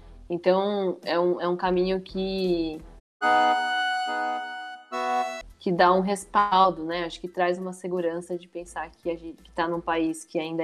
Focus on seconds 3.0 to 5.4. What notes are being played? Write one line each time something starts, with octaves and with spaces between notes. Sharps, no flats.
B3 D#4 G#4 F#5 F#6
B3 D#4 G#4
B3 F#4 E5 E6